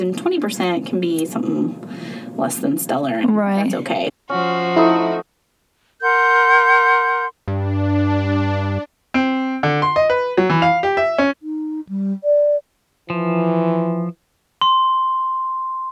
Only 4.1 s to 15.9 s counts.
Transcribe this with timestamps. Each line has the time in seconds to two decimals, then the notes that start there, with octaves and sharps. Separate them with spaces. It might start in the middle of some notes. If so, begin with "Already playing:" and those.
4.29 F3 C#4 F#4
4.76 A3 D#4 E4 A4
6.02 A#4 F#5 C6 G6
7.48 G2 D4
9.14 C4
9.63 D3
9.82 C6
9.96 D#5
10.10 B4
10.37 F#3
10.50 E3
10.62 F5
10.83 G4
10.97 E5
11.18 C#4
11.42 D#4
11.89 G3
12.24 D5
13.10 E3 F3
14.61 C6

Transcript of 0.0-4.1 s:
and 20% can be something less than stellar and Right. that's okay.